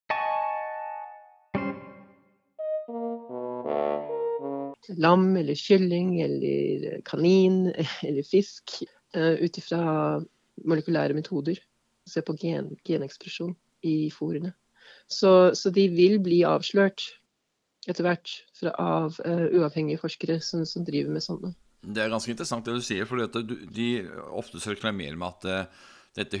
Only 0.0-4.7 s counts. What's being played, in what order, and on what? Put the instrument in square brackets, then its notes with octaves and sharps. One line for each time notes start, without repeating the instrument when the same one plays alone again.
[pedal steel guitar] D#5 F#5 G#5 A5 C#6
G3 C#4 C5
[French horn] D#5
A#3
B2
D2
A#4
C#3